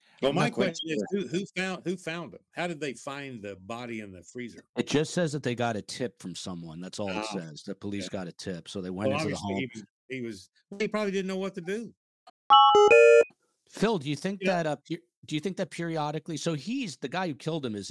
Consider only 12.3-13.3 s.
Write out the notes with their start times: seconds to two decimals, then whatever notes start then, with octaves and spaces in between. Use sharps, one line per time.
12.50 G#5 C#6 E6 F#7
12.75 G#4
12.91 A#4 D5 D#7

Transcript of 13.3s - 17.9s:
fil do you think yeah. that uh do you think that periodically so he's the guy who killed him is